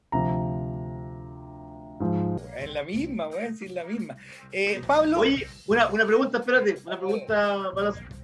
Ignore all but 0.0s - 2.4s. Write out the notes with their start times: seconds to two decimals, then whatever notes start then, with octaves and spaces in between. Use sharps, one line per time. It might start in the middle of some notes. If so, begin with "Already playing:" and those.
0.12 D2 C3 F3 A#5
2.00 G#2 F3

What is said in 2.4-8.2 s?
es la misma, voy a decir la misma. Eh, Pablo. Oye, una, una, pregunta, espérate, una pregunta, para